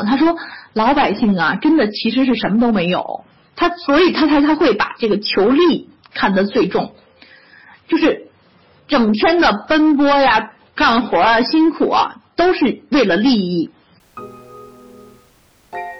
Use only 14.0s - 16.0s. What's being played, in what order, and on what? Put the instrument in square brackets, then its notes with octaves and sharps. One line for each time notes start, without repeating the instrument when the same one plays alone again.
[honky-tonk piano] B2 G#3 G4 [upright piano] D#6
[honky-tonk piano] F#4 G#4 C5 [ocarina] F5 [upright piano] A5 A#6 D7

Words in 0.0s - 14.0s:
他说老百姓啊，真的其实是什么都没有。他所以，他才他会把这个求利看得最重，就是整天的奔波呀、干活啊、辛苦啊，都是为了利益